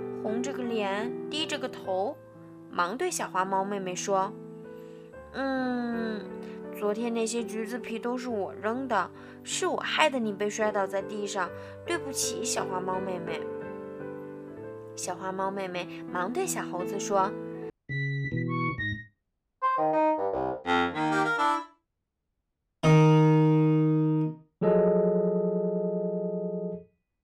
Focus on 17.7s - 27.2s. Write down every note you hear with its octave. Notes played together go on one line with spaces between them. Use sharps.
C#3 B6
B2 E3
C#6
G#2 A#6
C5
D#3
D#4
G2
C2
F2
D#3 A#3
A#3 G4
A#4 F5
D4 E4
D#3 D#4
F3 F#3 G#4 A4 D#5